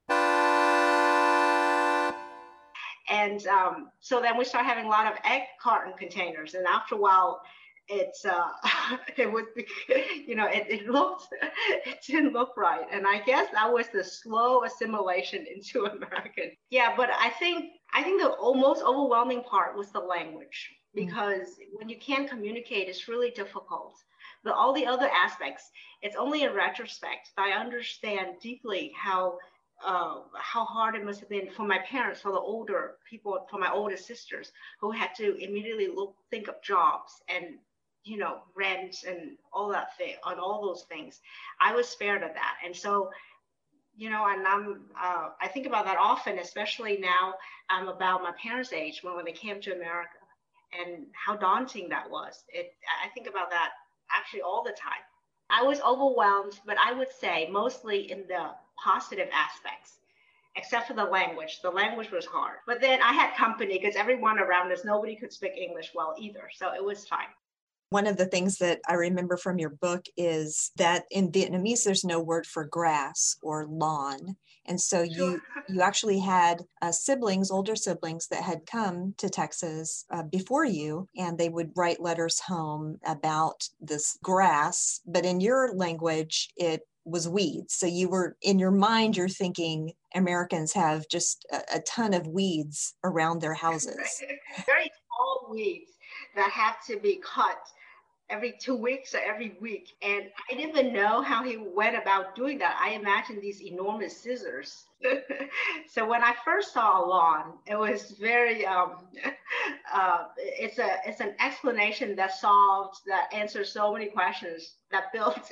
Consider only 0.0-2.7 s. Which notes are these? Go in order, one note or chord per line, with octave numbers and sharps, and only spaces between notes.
D4 F4 B4 G5 A5